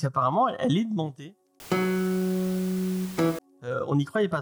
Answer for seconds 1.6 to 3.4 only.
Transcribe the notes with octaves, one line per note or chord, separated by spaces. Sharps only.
F#3
E3